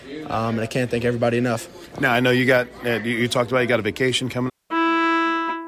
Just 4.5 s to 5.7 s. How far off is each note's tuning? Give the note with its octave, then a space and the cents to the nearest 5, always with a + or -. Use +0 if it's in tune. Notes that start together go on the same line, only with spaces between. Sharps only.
E4 +5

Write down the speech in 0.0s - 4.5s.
Um, and I can't thank everybody enough. Now I know you got uh, you, you talked about you got a vacation coming